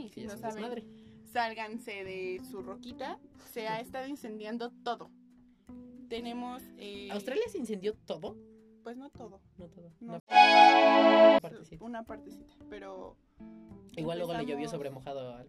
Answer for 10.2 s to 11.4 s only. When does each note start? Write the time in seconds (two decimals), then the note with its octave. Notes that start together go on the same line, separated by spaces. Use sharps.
10.34 A3 C#4 E4 F#5 G#5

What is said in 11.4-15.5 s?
partecita. Una partecita, pero... Igual luego le llovió sobre mojado al